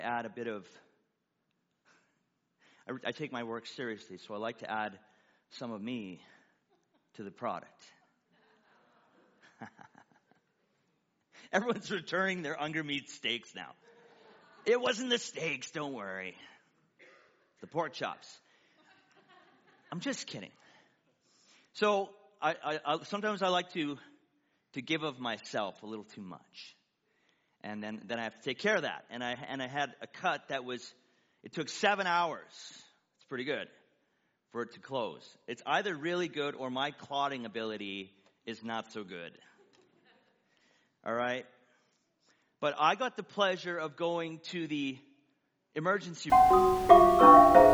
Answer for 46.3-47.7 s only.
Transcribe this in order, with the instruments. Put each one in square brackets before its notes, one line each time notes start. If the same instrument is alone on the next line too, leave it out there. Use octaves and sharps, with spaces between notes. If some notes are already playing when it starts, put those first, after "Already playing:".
[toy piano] C#4 F#5 C6
F#4 D#6
F4 G4 E5 F5 D6
C#4 D4 E4 B4 C#6 E6
E5 F5
E4 G#4 C5 E5 F5 A#5